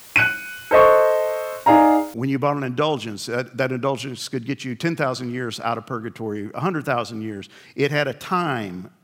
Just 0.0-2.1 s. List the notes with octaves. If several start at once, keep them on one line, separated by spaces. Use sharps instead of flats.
F#6 C#7 D#7
A4 C5 D#5 C#6
D#4 G#4 D5 F5 A#5